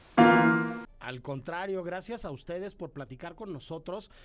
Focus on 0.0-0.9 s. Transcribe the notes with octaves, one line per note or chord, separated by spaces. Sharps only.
E3 A#3 F4